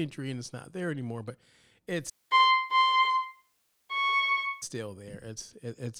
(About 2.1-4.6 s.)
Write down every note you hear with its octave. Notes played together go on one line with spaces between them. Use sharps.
C6
C6
C#6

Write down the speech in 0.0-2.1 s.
injury and it's not there anymore, but it's